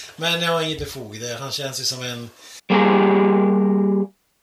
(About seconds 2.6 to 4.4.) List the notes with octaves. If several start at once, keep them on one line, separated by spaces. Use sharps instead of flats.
G3 A#3 G4 G#4 A#4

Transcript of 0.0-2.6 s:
Men jag har inget befog. Det- Han känns ju som en...